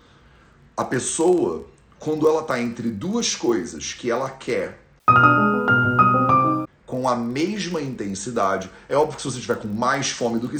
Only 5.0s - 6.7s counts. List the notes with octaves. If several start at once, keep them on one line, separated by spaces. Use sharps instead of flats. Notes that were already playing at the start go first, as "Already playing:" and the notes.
B2 D#6
F6
D4 D#6
G#3
B3
B2 F6
B2
G3 D#6
C4
C3 D6
D#4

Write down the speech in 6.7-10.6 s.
com a mesma intensidade, é óbvio que se você estiver com mais fome do que